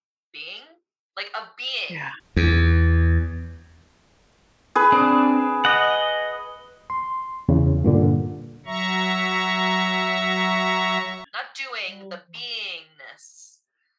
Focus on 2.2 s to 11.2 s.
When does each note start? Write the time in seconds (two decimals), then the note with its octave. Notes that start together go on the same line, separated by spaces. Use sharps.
2.36 E2
4.75 G#4 B4
4.92 C4 D4
5.65 D#5 F#5
6.90 C6
7.49 E2 C#3
7.84 G2 A#2 D3
8.66 F#3 E5 A#5 C#6